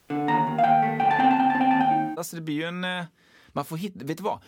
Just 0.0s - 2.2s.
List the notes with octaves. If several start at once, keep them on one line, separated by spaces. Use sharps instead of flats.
D3
D#2 A#5
D#2
F5
D#2 G5
A3
D2 G5
A5
C4 G5
A5
D2 G5
C4 A5
G5
D#2 A5
G5
D#4